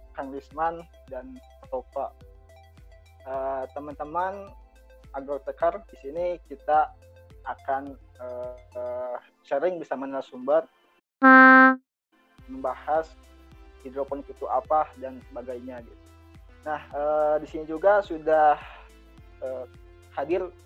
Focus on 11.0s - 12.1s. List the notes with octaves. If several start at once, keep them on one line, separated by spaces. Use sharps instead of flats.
C4